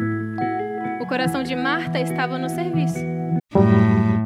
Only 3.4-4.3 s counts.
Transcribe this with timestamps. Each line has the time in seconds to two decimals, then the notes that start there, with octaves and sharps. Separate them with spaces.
3.55 F#2 A2 F#3 G3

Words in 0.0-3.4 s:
O coração de Marta estava no serviço